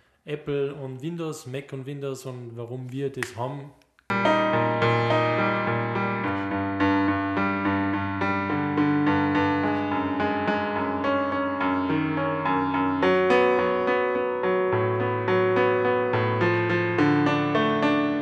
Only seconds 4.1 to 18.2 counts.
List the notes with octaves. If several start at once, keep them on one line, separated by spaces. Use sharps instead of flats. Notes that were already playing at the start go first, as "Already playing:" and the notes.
Already playing: A#2 G3
D#4
A#2
A#2
D#4
G3
A#2
G3
G2
G2
G2
G2
G3
G2
G2
G3
D3
D3
G2
G2
G#3
F#2
G#3
G#3
F#2
C#4
C#4
F#2
D#3
C#4
F#2
F#2
F#3
B3
F#3
B3
B3
F#3
A2
B3
F#3
B3
B3
A2
F3
F3
D3
D4
A3
D4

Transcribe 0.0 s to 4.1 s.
Apple und Windows, Mac und Windows und warum wir das haben,